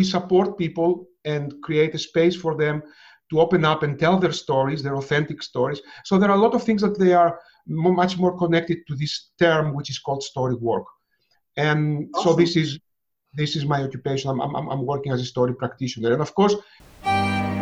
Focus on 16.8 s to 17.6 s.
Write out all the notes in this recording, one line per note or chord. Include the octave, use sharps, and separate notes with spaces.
G2 D#3 G3 B3 G4 G5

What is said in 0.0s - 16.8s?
support people and create a space for them to open up and tell their stories their authentic stories so there are a lot of things that they are much more connected to this term which is called story work. And awesome. so this is this is my occupation. I'm, I'm, I'm working as a story practitioner. And of course,